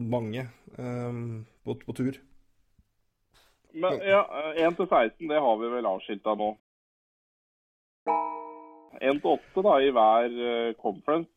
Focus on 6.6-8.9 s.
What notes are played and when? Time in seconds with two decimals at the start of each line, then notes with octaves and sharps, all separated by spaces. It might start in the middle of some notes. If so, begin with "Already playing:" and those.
8.07 D#4 A#4 E5 G#5 A#5 B5